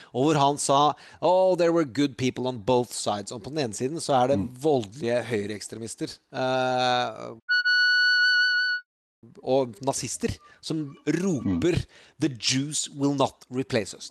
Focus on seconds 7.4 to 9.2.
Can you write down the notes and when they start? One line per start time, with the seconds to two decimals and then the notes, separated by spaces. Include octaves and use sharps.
7.49 F#6
7.64 F#6